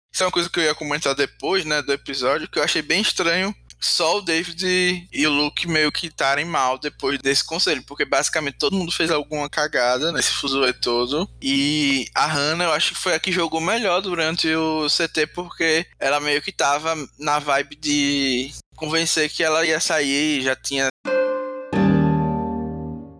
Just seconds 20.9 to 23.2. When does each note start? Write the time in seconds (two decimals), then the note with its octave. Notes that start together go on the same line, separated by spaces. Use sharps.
21.05 D4 C5
21.73 D#2 D#3 G3 A#3 C#4 G#4 D5 A5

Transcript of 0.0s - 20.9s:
Isso é uma coisa que eu ia comentar depois, né, do episódio, que eu achei bem estranho só o David e o Luke meio que estarem mal depois desse conselho, porque basicamente todo mundo fez alguma cagada nesse fuzuê todo. E a Hannah, eu acho que foi a que jogou melhor durante o CT, porque ela meio que tava na vibe de convencer que ela ia sair e já tinha